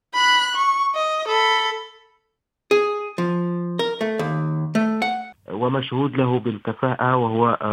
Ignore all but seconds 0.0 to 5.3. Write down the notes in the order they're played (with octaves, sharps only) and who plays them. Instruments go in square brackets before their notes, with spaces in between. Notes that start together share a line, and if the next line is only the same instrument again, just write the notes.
[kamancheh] B5 F#6
C#6
D#5
A4 B5
[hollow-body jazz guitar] G#4
F3
A#4
A3
D#2
A3
F#5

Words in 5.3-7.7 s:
ومشهود له بالكفاءة وهو